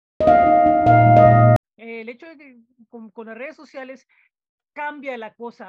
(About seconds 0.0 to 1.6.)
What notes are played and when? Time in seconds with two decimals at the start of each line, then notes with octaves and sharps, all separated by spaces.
0.21 D#5
0.27 D#4 F5
0.47 D#4
0.66 D#4
0.86 A#2 F5
1.06 G#3
1.17 D#5
1.26 A#2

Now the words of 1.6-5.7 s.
el hecho de que con, con, las redes sociales cambia la cosa.